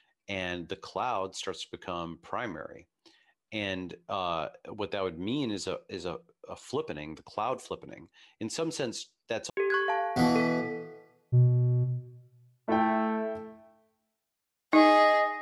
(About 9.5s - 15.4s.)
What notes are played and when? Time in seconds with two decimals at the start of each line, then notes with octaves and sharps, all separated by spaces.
9.57 G4 A4
9.70 C#6 F#6 G#6
9.88 F5 A5
10.16 B2 E3
10.36 A4 B6
11.32 B2
12.68 A3 E4 G5
14.73 D#4 G#4 D#5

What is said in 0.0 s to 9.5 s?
and the cloud starts to become primary and uh, what that would mean is a is a, a flippening the cloud flippening. In some sense that's